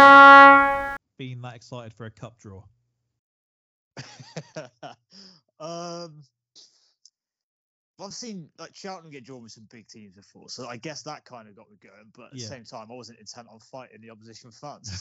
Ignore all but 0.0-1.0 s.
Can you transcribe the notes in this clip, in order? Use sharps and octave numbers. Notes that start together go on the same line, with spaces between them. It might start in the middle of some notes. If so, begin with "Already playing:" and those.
Already playing: C#4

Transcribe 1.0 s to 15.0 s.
been that excited for a cup draw? um, well, I've seen like Cheltenham get drawn with some big teams before, so I guess that kind of got me going. But at the same time, I wasn't intent on fighting the opposition fans.